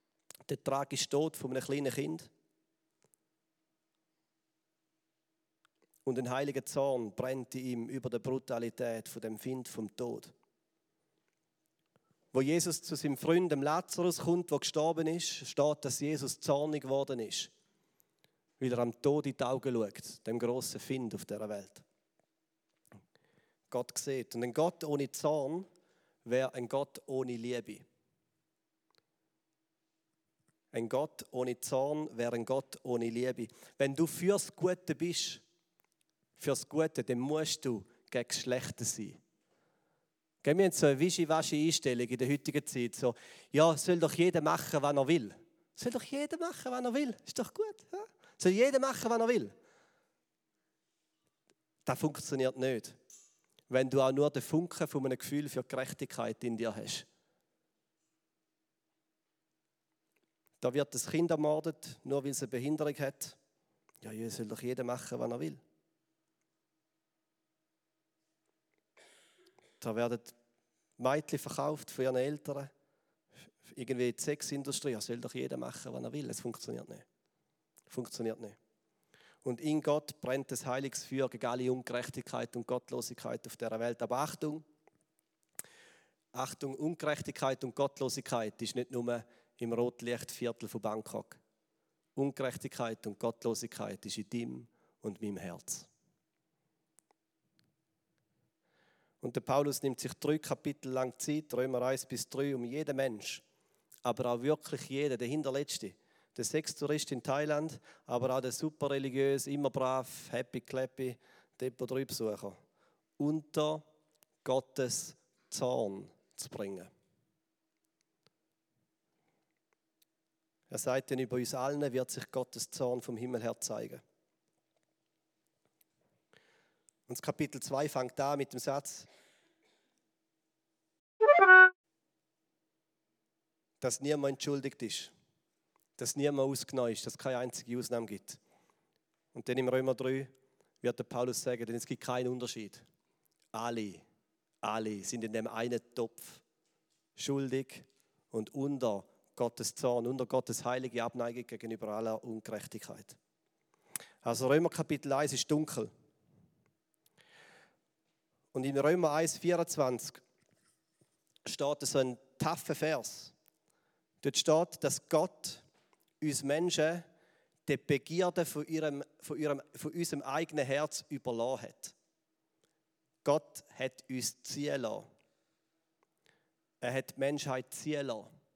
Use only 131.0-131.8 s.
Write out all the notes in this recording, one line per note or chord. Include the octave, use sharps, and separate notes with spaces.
A4
D5
F5
G4
F#4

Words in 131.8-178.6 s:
dass niemand entschuldigt ist, dass niemand ausgenommen ist, dass es keine einzige Ausnahme gibt. Und dann im Römer 3 wird der Paulus sagen, denn es gibt keinen Unterschied. Alle, alle sind in dem einen Topf schuldig und unter Gottes Zorn, unter Gottes heilige Abneigung gegenüber aller Ungerechtigkeit. Also Römer Kapitel 1 ist dunkel. Und in Römer 1, 24 steht so ein taffer Vers. Dort steht, dass Gott uns Menschen die Begierde von, ihrem, von, ihrem, von unserem eigenen Herz überlassen hat. Gott hat uns ziehen lassen. Er hat die Menschheit ziehen lassen.